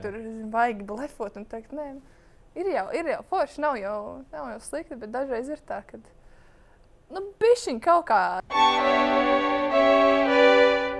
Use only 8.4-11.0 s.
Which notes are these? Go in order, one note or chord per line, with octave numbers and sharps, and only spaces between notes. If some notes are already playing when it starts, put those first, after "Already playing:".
B3 D4 G4 A5 C#6
C#5 E5
C#5
C#4 G4 C#5 E5
B4 D5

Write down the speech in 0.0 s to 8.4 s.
tur zin, baigi blefot un teikt, nē, nu, ir jau, ir jau forši, nav jau, nav jau slikti, bet dažreiz ir tā, ka, nu, bišķiņ kaut kā